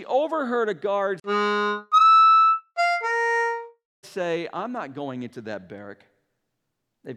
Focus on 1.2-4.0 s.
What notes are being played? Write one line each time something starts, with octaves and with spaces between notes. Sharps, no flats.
G#3
E6
F5
A#4